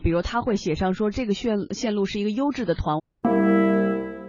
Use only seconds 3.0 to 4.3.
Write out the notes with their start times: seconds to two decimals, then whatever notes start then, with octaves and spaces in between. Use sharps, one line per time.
3.25 C2 G3 A#3 E4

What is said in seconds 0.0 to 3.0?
比如他会写上说这个线线路是一个优质的团。